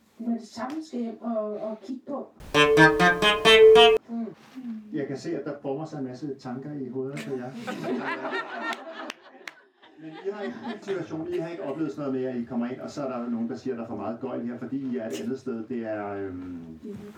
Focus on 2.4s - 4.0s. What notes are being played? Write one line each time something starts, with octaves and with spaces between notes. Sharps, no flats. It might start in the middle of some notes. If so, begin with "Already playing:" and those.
D3
D#3
F3
G#3
A3
A#3